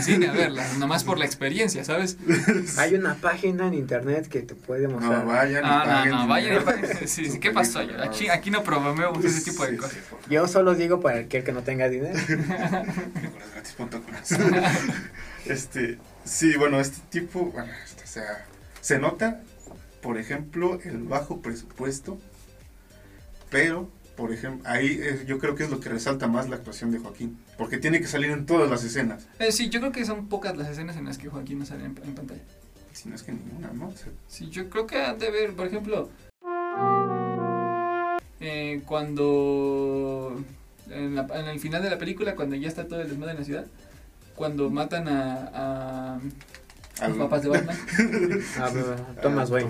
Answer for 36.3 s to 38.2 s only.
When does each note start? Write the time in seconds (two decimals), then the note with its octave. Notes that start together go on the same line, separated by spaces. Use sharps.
36.42 F4
36.73 B2 F#3 A#3 G4
37.03 F#4
37.34 F4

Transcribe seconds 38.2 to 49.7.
eh, cuando en, la- en el final de la película, cuando ya está todo el desmadre en la ciudad, cuando matan a, a, a los papás de Batman, pero Thomas Wayne.